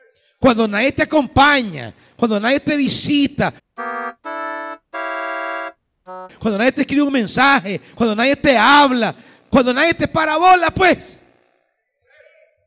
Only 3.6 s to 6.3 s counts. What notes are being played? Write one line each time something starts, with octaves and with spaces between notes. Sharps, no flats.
A#3 B3 G4
D4 E4 A4
E4 G4 C#5 F5
F#3